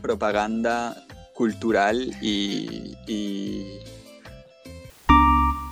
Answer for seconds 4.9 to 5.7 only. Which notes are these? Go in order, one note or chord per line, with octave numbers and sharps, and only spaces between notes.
C#2 B3 D4 A#5 D6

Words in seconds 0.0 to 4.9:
propaganda cultural y,